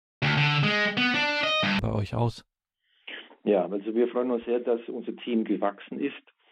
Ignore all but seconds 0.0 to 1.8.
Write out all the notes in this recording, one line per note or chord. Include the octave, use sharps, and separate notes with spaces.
D2
D3
G#3
B3
D4
D#5
G2